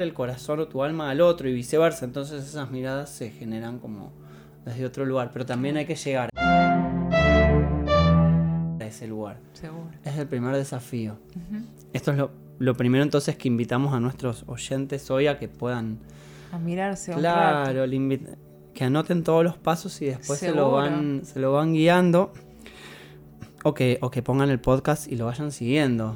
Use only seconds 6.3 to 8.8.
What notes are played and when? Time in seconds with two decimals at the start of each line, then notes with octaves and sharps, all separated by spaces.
6.39 C2 C3 F3 F5
7.13 D2 D3 F3 E5
7.87 E2 E3 D5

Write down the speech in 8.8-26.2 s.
a ese lugar. Seguro. Es el primer desafío. Esto es lo, lo primero entonces que invitamos a nuestros oyentes hoy a que puedan A mirarse un rato. Claro, le invit- que anoten todos los pasos y después se lo, van, se lo van guiando. O que, o que pongan el podcast y lo vayan siguiendo.